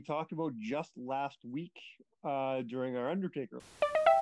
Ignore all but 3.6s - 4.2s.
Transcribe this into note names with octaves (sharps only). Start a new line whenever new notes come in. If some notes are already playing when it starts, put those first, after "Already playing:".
D5
D#5
E5 G5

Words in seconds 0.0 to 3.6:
talked about just last week uh, during our Undertaker